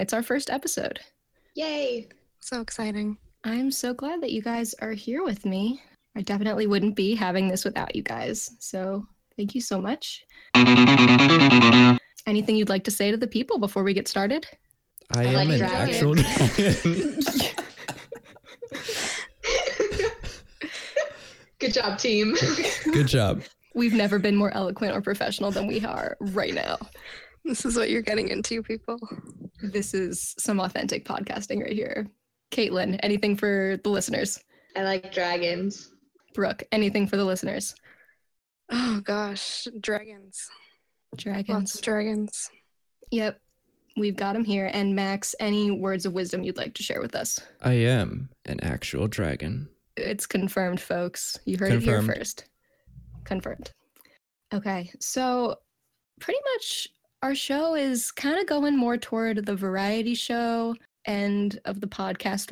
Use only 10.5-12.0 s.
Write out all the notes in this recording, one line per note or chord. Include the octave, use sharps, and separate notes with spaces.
B2
B2
B2
C#3
B2
B2
C#3
E3
C#3
B2
A#2
B2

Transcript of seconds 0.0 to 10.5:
It's our first episode. Yay. So exciting. I'm so glad that you guys are here with me. I definitely wouldn't be having this without you guys. So thank you so much.